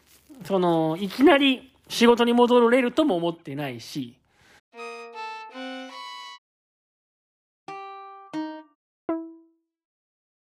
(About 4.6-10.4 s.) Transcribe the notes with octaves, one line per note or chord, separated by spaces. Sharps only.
A#3 D#6
A4
C4 F#5
B5 C#6
G4
D#4
E4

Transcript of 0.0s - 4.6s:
その、いきなり仕事に戻れるとも思ってないし、